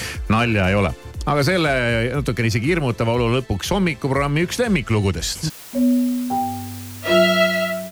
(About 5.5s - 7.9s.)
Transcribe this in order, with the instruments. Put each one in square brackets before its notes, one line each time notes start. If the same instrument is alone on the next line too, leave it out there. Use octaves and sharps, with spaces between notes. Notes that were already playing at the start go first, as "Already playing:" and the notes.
[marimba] B3 C#5
G2 G5
[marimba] F#3 F4 B4 [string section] E5 F6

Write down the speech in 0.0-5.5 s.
nalja ei ole. Aga selle natukene isegi hirmutava olu lõpuks hommikuprogrammi üks lemmiklugudest.